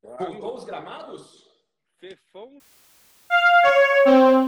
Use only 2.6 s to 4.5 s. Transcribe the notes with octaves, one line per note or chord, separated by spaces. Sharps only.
F5
C#5
C4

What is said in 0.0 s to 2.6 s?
Voltou os gramados? Fefão